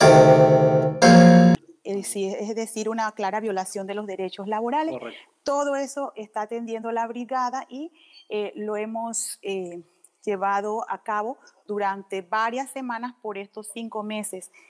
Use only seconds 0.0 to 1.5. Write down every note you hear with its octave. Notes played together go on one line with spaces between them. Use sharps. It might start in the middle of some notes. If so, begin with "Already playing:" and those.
D2 C3 D#3 D5
A#1 A#2 F#3 C5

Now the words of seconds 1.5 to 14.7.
Es decir, una clara violación de los derechos laborales. Todo eso está atendiendo la brigada y eh, lo hemos eh, llevado a cabo durante varias semanas por estos cinco meses